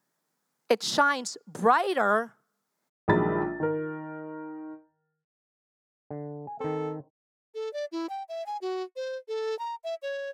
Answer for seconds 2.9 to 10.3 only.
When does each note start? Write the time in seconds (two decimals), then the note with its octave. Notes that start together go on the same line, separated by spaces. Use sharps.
3.08 A#1 D#3 F#3 G#3 B5 A6
3.60 D#3 A#4
6.10 D3
6.47 G#5
6.60 D#3 C4 A4
7.55 A4
7.73 D5
7.92 E4
8.09 G5
8.29 E5
8.46 G#5
8.61 F#4
8.96 C5
9.28 A4
9.59 A#5
9.84 E5
10.02 C#5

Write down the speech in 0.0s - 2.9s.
it shines brighter